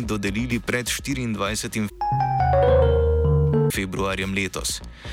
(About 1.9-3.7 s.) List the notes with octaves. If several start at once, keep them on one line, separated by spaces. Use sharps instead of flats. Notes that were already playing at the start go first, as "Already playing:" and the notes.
Already playing: G1
G#5
C3
G5
D#2 F#5
C#5
B4
D#2 C5
A#4
D#2
D3
A#3 A4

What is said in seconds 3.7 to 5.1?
februarjem letos.